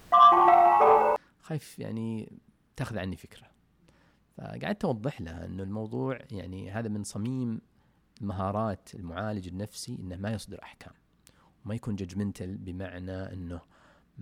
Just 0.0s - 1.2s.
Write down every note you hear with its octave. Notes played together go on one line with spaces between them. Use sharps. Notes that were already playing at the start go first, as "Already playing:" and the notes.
F5 C6 D6
F4 G5 A5 C#6
F5 G5 A#5 E6
G#5 A#5 C#6
G#4 A4 D5 G5 A5 B5
C5 A#5